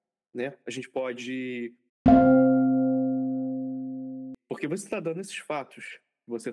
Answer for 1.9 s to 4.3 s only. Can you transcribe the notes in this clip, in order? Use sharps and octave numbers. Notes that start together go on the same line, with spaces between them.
C4 F5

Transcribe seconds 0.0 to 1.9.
né? A gente pode.